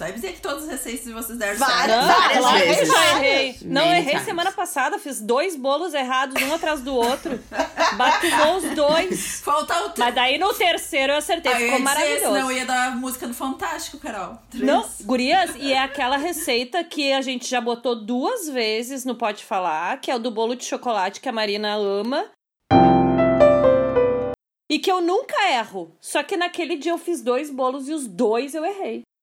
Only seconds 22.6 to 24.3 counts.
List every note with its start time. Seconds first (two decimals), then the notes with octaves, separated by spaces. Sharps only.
22.71 C2 C3 F3 G5
23.18 E5
23.40 D5
23.64 C5
23.96 B4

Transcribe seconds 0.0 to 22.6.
Vai dizer que todas as receitas de vocês deram Várias. certo. Não, Várias claro que vezes. já errei. Não, Many errei times. semana passada. Fiz dois bolos errados, um atrás do outro. Batizou os dois. Falta o Mas daí no terceiro eu acertei. Aí eu Ficou dizer, maravilhoso. Senão eu ia dar a música do Fantástico, Carol. Três. Não, gurias, e é aquela receita que a gente já botou duas vezes no Pode Falar, que é o do bolo de chocolate que a Marina ama.